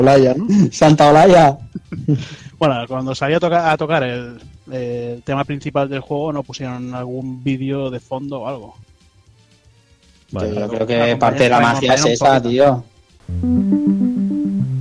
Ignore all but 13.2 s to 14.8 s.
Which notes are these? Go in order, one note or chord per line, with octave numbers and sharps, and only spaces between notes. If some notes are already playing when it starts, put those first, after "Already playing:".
F2
B3
G3
D4
G3
B3
G3
D4
G3
C3